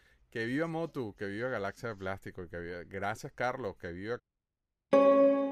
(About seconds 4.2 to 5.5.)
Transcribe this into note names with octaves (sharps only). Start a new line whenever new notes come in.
C#4 C#5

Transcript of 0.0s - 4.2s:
Que viva Motu, que viva Galaxia de Plástico. Que viva... Gracias, Carlos. Que viva